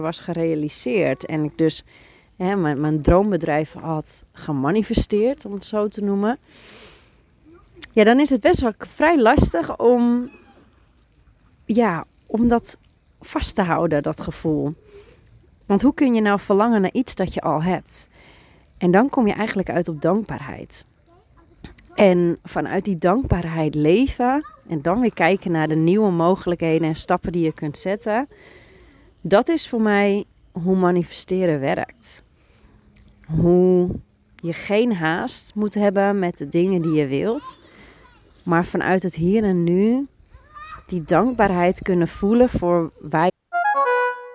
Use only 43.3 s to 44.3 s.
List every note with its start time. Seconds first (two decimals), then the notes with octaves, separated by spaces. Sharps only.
43.54 F5
43.64 G#5
43.75 C#5
43.85 B4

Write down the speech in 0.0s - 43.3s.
was gerealiseerd en ik dus hè, mijn, mijn droombedrijf had gemanifesteerd, om het zo te noemen. Ja, dan is het best wel vrij lastig om, ja, om dat vast te houden, dat gevoel. Want hoe kun je nou verlangen naar iets dat je al hebt? En dan kom je eigenlijk uit op dankbaarheid. En vanuit die dankbaarheid leven en dan weer kijken naar de nieuwe mogelijkheden en stappen die je kunt zetten. Dat is voor mij hoe manifesteren werkt. Hoe je geen haast moet hebben met de dingen die je wilt, maar vanuit het hier en nu die dankbaarheid kunnen voelen voor waar